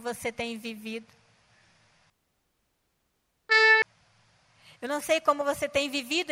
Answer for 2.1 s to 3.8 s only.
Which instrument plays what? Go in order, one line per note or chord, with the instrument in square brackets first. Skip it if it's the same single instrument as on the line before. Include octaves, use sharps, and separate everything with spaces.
[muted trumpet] A4